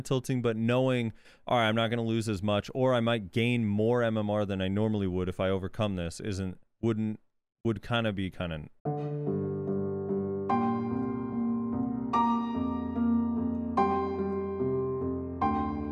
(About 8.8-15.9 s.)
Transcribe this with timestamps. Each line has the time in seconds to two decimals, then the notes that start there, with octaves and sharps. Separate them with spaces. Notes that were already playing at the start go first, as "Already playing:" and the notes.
8.85 D3
9.27 G2
9.67 G2
10.09 G2
10.49 A#2 G5 C6
10.90 C2
11.32 A#2
11.72 C2
12.13 A#3 A#5 D6
12.54 F2
12.95 A#3
13.36 F2
13.77 G3 G5 C6
14.18 G3
14.59 C3
15.01 F2
15.41 D2 G5 C6